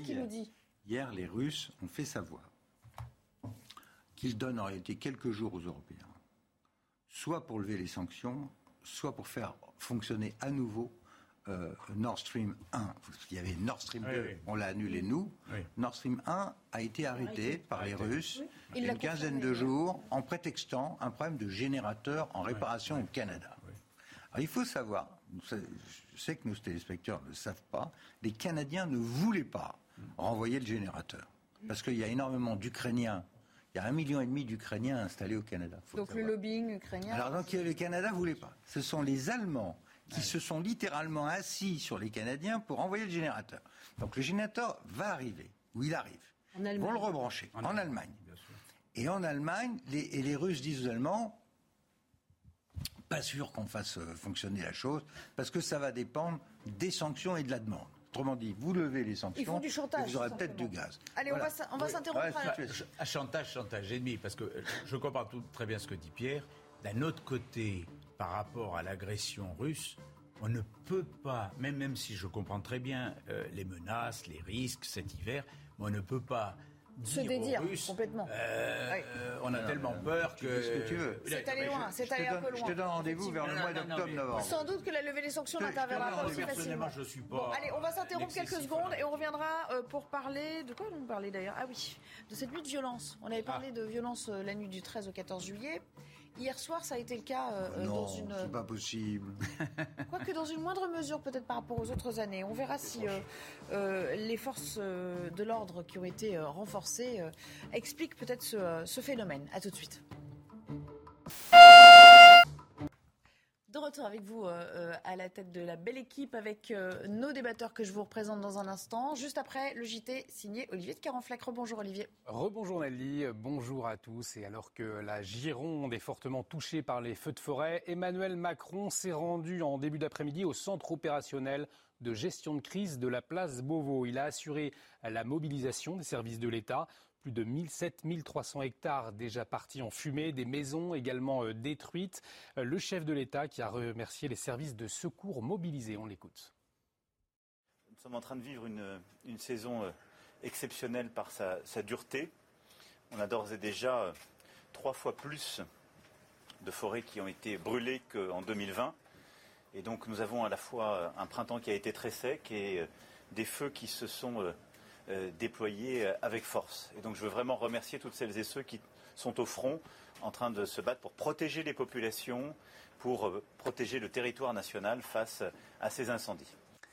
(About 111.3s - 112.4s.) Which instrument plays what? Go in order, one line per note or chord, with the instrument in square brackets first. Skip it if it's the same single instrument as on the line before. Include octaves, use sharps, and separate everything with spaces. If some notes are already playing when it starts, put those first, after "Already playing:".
[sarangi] F5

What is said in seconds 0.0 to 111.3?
ça qu'il hier nous dit. Hier, les Russes ont fait savoir qu'ils donnent en réalité quelques jours aux Européens, soit pour lever les sanctions, soit pour faire fonctionner à nouveau euh, Nord Stream 1. Parce qu'il y avait Nord Stream 2, Oui, oui. on l'a annulé nous. Oui. Nord Stream 1 a été arrêté par les Arrêté. Russes Oui. il Il y a l'a une quinzaine de jours en prétextant un problème de générateur en réparation au Canada. Alors, il faut savoir, je sais que nos téléspectateurs ne le savent pas, les Canadiens ne voulaient pas renvoyer le générateur. Parce qu'il y a énormément d'Ukrainiens. Il y a un million et demi d'Ukrainiens installés au Canada. Donc le savoir. lobbying ukrainien. Alors donc le Canada ne voulait pas. Ce sont les Allemands qui se sont littéralement assis sur les Canadiens pour envoyer le générateur. Donc le générateur va arriver, ou il arrive. En Ils vont le rebrancher en, Allemagne. Et en Allemagne, les, et les Russes disent aux Allemands, pas sûr qu'on fasse euh, fonctionner la chose, parce que ça va dépendre des sanctions et de la demande. Autrement dit, vous levez les sanctions, Ils font du chantage, et vous aurez peut-être du gaz. Allez, on va on va Oui. s'interrompre Ouais, à- chantage, chantage et demi, parce que je comprends tout, très bien ce que dit Pierre. D'un autre côté, par rapport à l'agression russe, on ne peut pas, même, même si je comprends très bien euh, les menaces, les risques cet hiver, mais on ne peut pas Se dire dédire, Russes, complètement. euh, Oui. euh, on a tellement peur que. Fais ce que tu veux. C'est allé loin, c'est Je allé un donne- peu je loin. te donne rendez-vous vers le mois Non, non, non, d'octobre-novembre. Sans doute que la levée des sanctions Je te- je te n'interviendra pas aussi facilement. Personnellement, je suis pas. Bon, allez, on va s'interrompre quelques secondes et on reviendra euh, pour parler. De quoi on parlait d'ailleurs? Ah oui, de cette nuit de violence. On avait parlé de violence euh, la nuit du 13 au 14 juillet. Hier soir, ça a été le cas euh, euh, dans Non, une. c'est pas possible. Quoique dans une moindre mesure, peut-être par rapport aux autres années. On verra si euh, euh, les forces euh, de l'ordre qui ont été euh, renforcées euh, expliquent peut-être ce, euh, ce phénomène. À tout de suite.